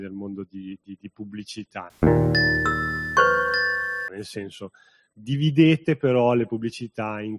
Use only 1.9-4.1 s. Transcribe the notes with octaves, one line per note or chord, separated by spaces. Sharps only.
D#2 A#2
A6
E6
B4 C5 C#6 G6
A6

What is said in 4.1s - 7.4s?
nel senso, dividete però le pubblicità in